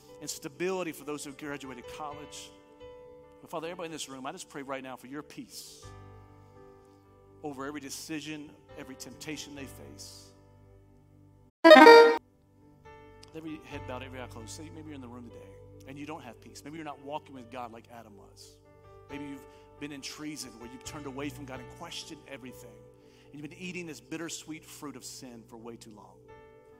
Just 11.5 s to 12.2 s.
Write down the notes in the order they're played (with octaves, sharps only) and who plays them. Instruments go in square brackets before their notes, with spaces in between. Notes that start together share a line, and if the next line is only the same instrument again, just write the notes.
[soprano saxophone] E4
D#5
C4
D#4
A#4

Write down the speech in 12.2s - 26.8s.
Every head bowed, every eye closed. Say, maybe you're in the room today and you don't have peace. Maybe you're not walking with God like Adam was. Maybe you've been in treason where you've turned away from God and questioned everything. And you've been eating this bittersweet fruit of sin for way too long.